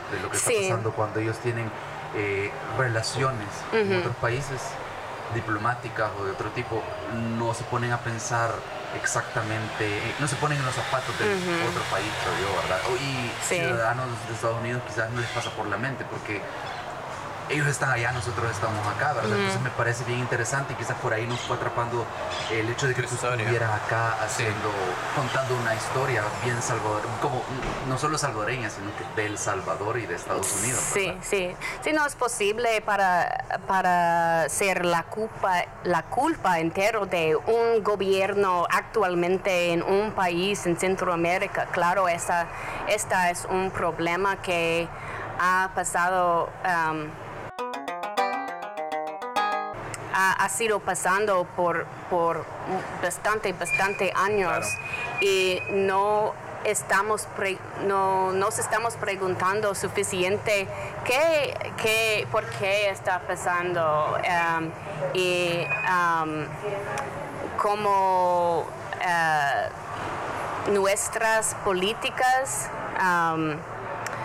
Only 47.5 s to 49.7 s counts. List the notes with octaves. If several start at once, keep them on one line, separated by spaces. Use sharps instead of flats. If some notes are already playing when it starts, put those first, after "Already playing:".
Already playing: F#4
B3
C#3
F3
G#3
G3 B3 G4
C#3
F3
G#3
D#3
D#3
G3
B3
D#3 G#3 G#4
D#3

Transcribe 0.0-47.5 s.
De lo que está pasando cuando ellos tienen eh, relaciones con otros países diplomáticas o de otro tipo, no se ponen a pensar exactamente, no se ponen en los zapatos de otro país, yo, ¿verdad? Y ciudadanos de Estados Unidos quizás no les pasa por la mente porque ellos están allá, nosotros estamos acá, ¿verdad? Entonces me parece bien interesante y quizás por ahí nos fue atrapando el hecho de que tú estuvieras acá haciendo, contando una historia bien salvadoreña, como no solo salvadoreña, sino que del Salvador y de Estados Unidos. Sí, sí, sí, no es posible para, para ser la culpa, la culpa entero de un gobierno actualmente en un país en Centroamérica. Claro, esa, esta es un problema que ha pasado um,